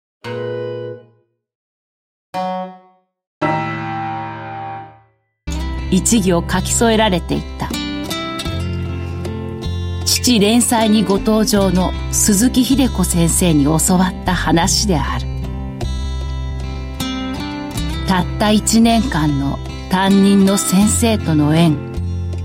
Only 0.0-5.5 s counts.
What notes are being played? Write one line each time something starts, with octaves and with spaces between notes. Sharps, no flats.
A#2 G#3 B4
F#3
D#2 A2 D#5 A#5 E6 B6